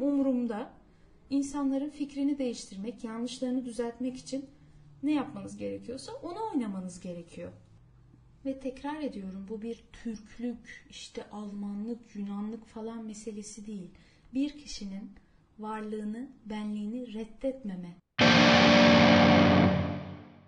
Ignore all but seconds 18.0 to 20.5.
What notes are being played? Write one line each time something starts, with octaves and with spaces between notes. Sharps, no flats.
F#2 D3 A#3 C5 D5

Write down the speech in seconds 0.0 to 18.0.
umurumda insanların fikrini değiştirmek, yanlışlarını düzeltmek için ne yapmanız gerekiyorsa onu oynamanız gerekiyor. Ve tekrar ediyorum bu bir Türklük, işte Almanlık, Yunanlık falan meselesi değil. Bir kişinin varlığını, benliğini reddetmeme